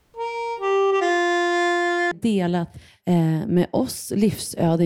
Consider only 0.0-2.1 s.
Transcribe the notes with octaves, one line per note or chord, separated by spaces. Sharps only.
A#4
G4
G4
F4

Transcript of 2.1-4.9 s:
delat eh, med oss livsöden.